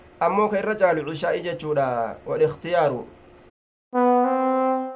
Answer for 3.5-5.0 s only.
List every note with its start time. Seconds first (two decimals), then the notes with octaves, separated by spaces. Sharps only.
3.94 B3
4.25 C4